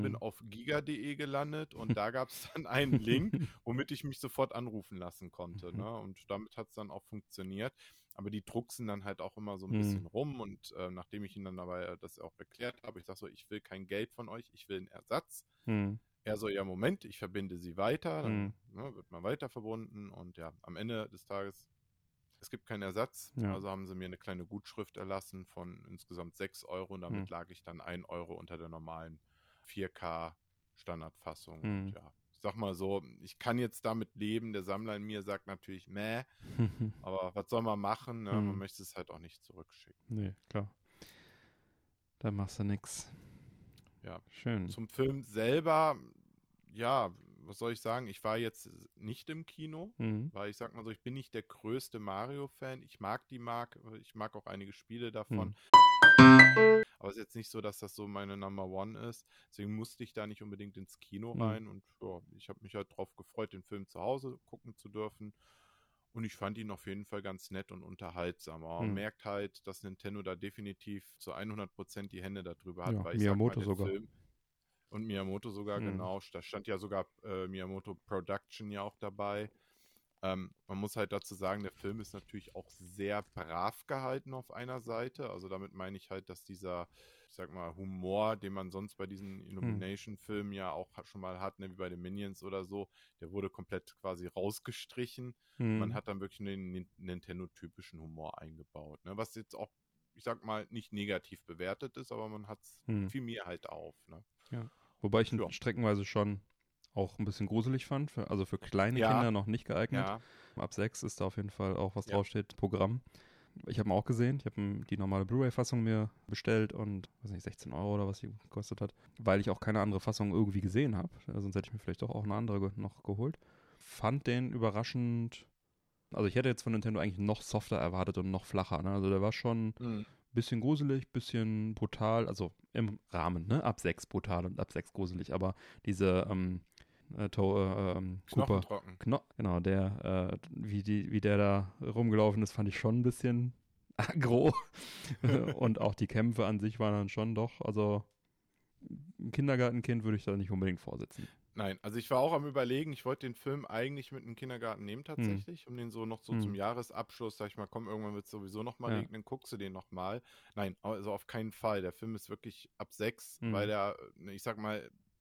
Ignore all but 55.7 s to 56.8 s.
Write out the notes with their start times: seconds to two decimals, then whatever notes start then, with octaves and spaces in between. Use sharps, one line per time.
55.74 B5
56.02 G6
56.18 C3
56.39 B6
56.56 A3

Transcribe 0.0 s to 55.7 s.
bin auf giga.de gelandet und da gab es dann einen Link, womit ich mich sofort anrufen lassen konnte. Mhm. Ne? Und damit hat es dann auch funktioniert. Aber die drucksen dann halt auch immer so ein bisschen rum und äh, nachdem ich ihnen dann dabei äh, das auch erklärt habe, ich sage so, ich will kein Geld von euch, ich will einen Ersatz. Mhm. Er so, ja, Moment, ich verbinde sie weiter, dann Mhm. ne, wird man weiter verbunden und ja, am Ende des Tages, es gibt keinen Ersatz, Ja. also haben sie mir eine kleine Gutschrift erlassen von insgesamt 6 Euro und damit Mhm. lag ich dann 1 Euro unter der normalen 4K Standardfassung. Mhm. Und ja, ich sag mal so, ich kann jetzt damit leben, der Sammler in mir sagt natürlich, meh, aber was soll man machen, ne? Mhm. man möchte es halt auch nicht zurückschicken. nee, klar. Da machst du nix. Ja, Schön. Zum Film selber, ja, was soll ich sagen? Ich war jetzt nicht im Kino, Mhm. weil ich sag mal so, ich bin nicht der größte Mario-Fan. Ich mag die Marke, ich mag auch einige Spiele davon, Mhm.